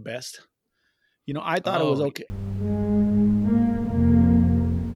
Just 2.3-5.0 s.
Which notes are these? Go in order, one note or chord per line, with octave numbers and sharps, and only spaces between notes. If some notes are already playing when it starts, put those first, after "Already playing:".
Already playing: G2
G#3
G#2
A#3
F2 C3 A#3